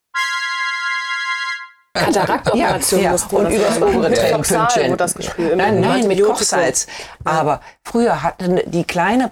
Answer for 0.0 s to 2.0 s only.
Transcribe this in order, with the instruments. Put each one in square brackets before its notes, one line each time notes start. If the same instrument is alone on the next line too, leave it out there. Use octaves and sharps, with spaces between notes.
[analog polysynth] C6 F6 G#6 B6 C7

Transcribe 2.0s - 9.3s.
Kataraktoperation ja, ja, und über das obere gespült. Nein, nein, mit. Kochsalz. Aber früher hatten die kleine